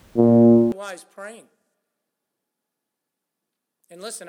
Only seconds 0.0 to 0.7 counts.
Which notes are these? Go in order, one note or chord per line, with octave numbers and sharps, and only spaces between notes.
A#2